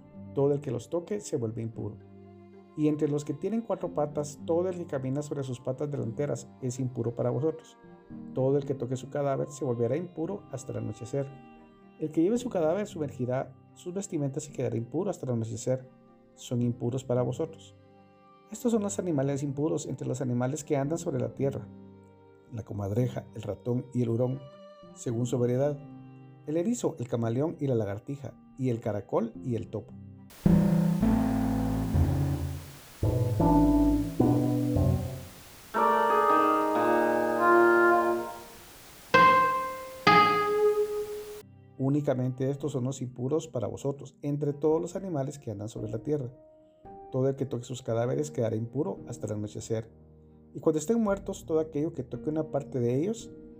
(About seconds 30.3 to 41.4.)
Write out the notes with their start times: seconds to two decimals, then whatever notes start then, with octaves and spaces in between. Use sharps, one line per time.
30.46 E3 G3
31.01 A1 A3 C4
31.94 F2 C#3
33.03 G#2 B2
33.39 G#1 E3 C#4 D4
34.19 B2 B3 D4
34.76 F#2 C3
35.74 A3 A#4 D5
36.10 G#4
36.29 D#3
36.75 A#2
37.38 F4
39.14 C5
40.07 G#4